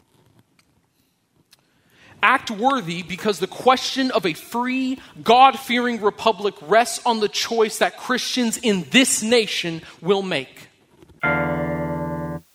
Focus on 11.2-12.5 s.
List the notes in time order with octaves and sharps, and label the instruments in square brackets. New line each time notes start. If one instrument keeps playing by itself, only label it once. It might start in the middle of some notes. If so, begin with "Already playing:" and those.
[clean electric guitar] E2 D3 F5